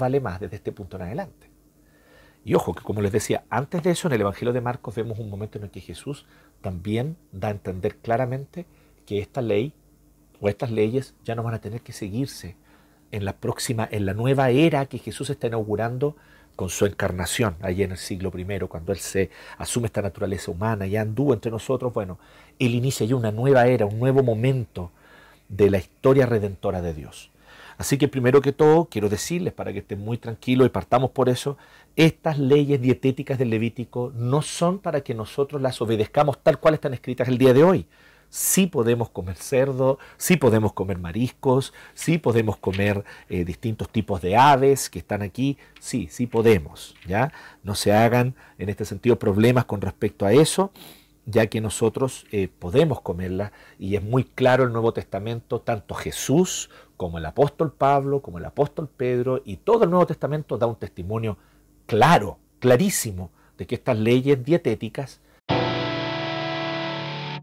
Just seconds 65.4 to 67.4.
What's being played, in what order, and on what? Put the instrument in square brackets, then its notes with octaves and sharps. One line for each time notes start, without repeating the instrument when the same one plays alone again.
[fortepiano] B1 G2 F3 [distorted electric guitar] D3 F#3 [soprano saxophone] E4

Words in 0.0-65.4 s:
vale más desde este punto en adelante. Y ojo, que como les decía, antes de eso en el Evangelio de Marcos vemos un momento en el que Jesús también da a entender claramente que esta ley o estas leyes ya no van a tener que seguirse en la próxima, en la nueva era que Jesús está inaugurando con su encarnación allí en el siglo I, cuando Él se asume esta naturaleza humana y anduvo entre nosotros, bueno, Él inicia ya una nueva era, un nuevo momento de la historia redentora de Dios. Así que primero que todo, quiero decirles, para que estén muy tranquilos y partamos por eso, estas leyes dietéticas del Levítico no son para que nosotros las obedezcamos tal cual están escritas el día de hoy. Sí podemos comer cerdo, sí podemos comer mariscos, sí podemos comer eh, distintos tipos de aves que están aquí, sí, sí podemos, ¿ya? No se hagan en este sentido problemas con respecto a eso ya que nosotros eh, podemos comerla y es muy claro el Nuevo Testamento, tanto Jesús como el apóstol Pablo, como el apóstol Pedro y todo el Nuevo Testamento da un testimonio claro, clarísimo, de que estas leyes dietéticas